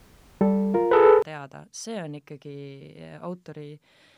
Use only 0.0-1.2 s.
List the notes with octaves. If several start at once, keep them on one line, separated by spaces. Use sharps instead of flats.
G3 A4
F4 A#4
G#4 A4 B4